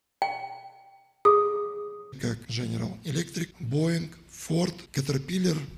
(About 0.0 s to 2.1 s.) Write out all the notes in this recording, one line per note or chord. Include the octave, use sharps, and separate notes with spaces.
G5
G#4 D#6